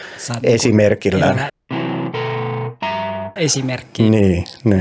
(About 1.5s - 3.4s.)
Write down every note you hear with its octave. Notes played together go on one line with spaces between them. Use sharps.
C3 E3 F#3
B2 A4 A#4
G2 E5 A#5